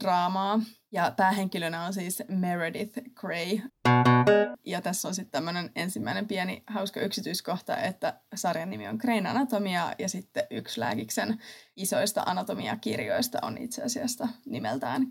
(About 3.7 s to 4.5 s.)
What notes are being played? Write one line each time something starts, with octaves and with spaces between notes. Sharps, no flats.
B2
B2
G#3